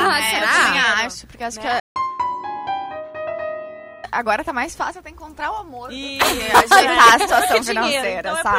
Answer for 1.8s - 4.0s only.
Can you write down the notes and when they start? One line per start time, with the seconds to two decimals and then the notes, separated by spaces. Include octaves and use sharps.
1.96 C6
2.20 B5
2.44 G#5
2.67 G5
2.91 D#5
3.15 D#5
3.27 E5
3.39 D#5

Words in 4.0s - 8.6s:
que agora tá mais fácil até encontrar o amor do E- que ajeitar a situação Que dinheiro, financeira, então é sabe?